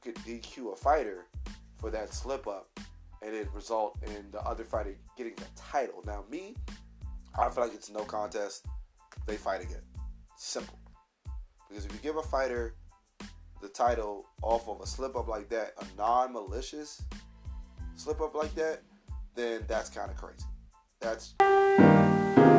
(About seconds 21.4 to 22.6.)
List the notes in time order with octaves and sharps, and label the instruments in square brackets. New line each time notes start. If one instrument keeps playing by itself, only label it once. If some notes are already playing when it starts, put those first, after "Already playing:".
Already playing: [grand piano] G4
[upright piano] G2 D#3 G3 A#3
C3 D#3 A#3 F4 G#4